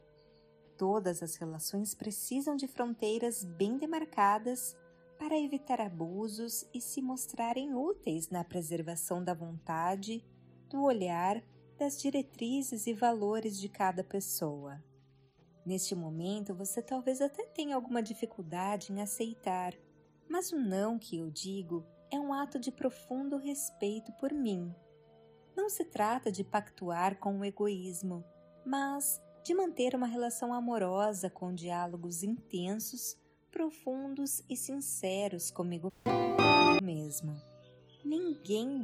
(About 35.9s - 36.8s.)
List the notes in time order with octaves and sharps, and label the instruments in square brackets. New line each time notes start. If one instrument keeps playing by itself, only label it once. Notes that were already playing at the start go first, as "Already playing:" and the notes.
[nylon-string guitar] B3 F4 G4
[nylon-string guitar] E2 F3 G4 [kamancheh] D4 D#6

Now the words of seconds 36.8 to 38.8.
mesmo. Ninguém